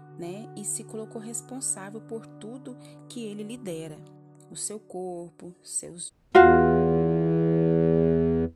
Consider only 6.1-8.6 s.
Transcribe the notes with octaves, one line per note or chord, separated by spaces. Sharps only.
E2 F4 F#4 F5